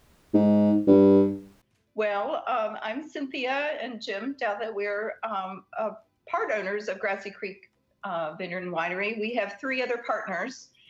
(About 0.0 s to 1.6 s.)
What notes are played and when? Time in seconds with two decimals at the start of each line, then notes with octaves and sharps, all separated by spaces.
0.34 G#2
0.87 G2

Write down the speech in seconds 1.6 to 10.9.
Well, um, I'm Cynthia and Jim Douthit. We're um, uh, part owners of Grassy Creek uh, Vineyard and Winery. We have three other partners